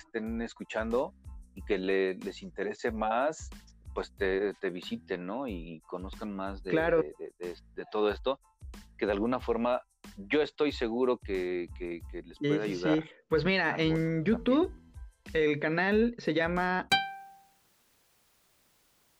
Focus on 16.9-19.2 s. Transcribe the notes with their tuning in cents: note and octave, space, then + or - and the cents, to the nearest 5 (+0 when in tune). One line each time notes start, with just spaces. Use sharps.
G5 +0